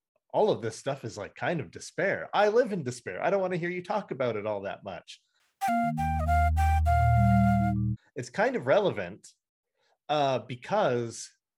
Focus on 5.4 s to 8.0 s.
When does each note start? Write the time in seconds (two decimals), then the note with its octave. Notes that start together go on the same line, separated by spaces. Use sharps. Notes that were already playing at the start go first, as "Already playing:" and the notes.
5.62 G5
5.68 A#3 F5
5.83 D#3
5.98 D#2 G5
6.13 D#2
6.20 D#5
6.27 D#2 F5
6.42 D#2
6.57 D#2 G5
6.71 D#2
6.86 A#2 F5
7.01 A#2
7.16 G3
7.31 G3
7.46 A#2
7.60 D#4
7.76 A#2